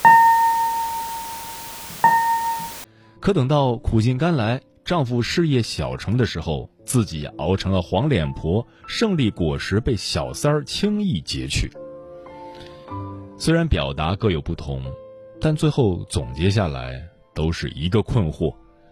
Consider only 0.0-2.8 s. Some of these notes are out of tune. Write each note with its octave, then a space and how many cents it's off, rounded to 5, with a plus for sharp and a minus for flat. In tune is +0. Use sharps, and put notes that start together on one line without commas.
A#5 -30
A#5 -25